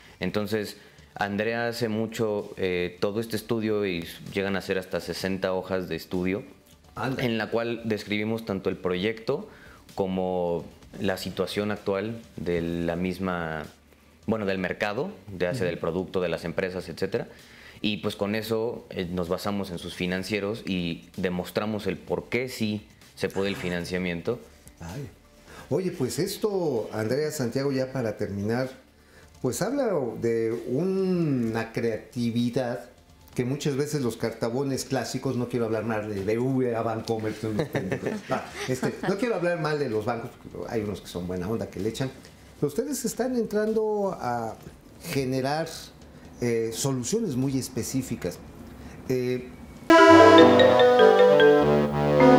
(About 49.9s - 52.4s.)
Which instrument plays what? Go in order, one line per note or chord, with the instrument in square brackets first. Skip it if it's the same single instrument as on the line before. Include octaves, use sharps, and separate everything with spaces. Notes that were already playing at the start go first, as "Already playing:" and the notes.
Already playing: [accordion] E4
[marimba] G4
[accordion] G2
[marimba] A4
[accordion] B2 [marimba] B4
[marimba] C5
[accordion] B3
[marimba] B4
[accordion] G3 [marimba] A4
[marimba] B4
[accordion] D3
[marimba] A4
[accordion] D2
D2
[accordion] B3 [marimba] C4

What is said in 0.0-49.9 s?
Entonces, Andrea hace mucho eh, todo este estudio y llegan a ser hasta 60 hojas de estudio Anda. en la cual describimos tanto el proyecto como la situación actual de la misma, bueno, del mercado, ya sea del producto, de las empresas, etcétera. Y pues con eso eh, nos basamos en sus financieros y demostramos el por qué sí se puede el financiamiento. Ay. Oye, pues esto, Andrea Santiago, ya para terminar, pues habla de una creatividad que muchas veces los cartabones clásicos, no quiero hablar mal de BV a Bancomer. No, este, no quiero hablar mal de los bancos, porque hay unos que son buena onda que le echan, pero ustedes están entrando a generar eh, soluciones muy específicas. Eh,